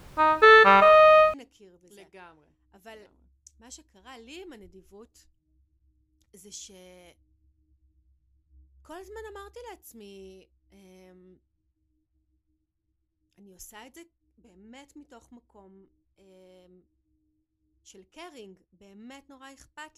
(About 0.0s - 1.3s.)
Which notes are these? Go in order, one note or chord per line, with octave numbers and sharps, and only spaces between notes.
D#4
A4
G3
D#5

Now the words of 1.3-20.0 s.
נכיר בזה. לגמרי. אבל לגמרי. מה שקרה לי עם הנדיבות, זה ש... כל הזמן אמרתי לעצמי, אמ, אני עושה את זה באמת מתוך מקום אמ, של קרינג, באמת נורא אכפת